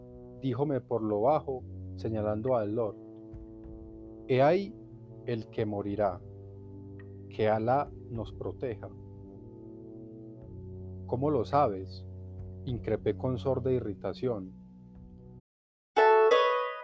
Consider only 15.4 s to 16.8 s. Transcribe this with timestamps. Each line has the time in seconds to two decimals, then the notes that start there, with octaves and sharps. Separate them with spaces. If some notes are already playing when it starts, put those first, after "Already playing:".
15.96 F#4 A4 E5 A5
16.31 B4 C#5 D#5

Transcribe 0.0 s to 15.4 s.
díjome por lo bajo, señalando al Lord, He ahí el que morirá que Alá nos proteja. ¿Cómo lo sabes? increpé con sorda irritación.